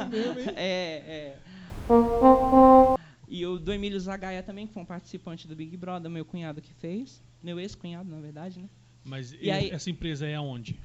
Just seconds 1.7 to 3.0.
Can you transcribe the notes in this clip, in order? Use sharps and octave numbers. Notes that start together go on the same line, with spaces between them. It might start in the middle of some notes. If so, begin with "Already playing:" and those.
A#3
C4
C4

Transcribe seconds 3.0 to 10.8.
E o do Emílio Zagaia também, que foi um participante do Big Brother, meu cunhado que fez. Meu ex-cunhado, na verdade, né? Mas E aí- essa empresa é aonde?